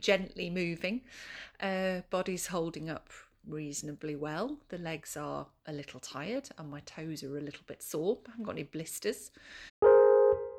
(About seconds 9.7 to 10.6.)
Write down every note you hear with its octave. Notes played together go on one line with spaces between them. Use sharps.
G#4 A#4 C5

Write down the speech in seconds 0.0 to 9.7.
gently moving. Uh, body's holding up reasonably well. The legs are a little tired and my toes are a little bit sore. I haven't got any blisters.